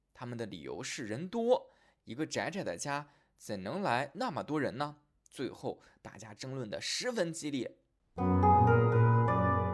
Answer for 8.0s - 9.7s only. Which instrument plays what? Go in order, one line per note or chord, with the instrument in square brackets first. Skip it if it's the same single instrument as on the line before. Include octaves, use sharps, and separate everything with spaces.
[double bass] F#2 [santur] B3
[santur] G#4
[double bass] A#2
[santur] A#4
[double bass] A#2 [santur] B4
[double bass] F#2 [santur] D5